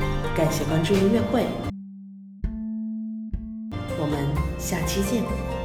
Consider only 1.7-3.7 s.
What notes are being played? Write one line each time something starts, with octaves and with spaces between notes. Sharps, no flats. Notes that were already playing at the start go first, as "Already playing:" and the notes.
Already playing: G3
A3
A3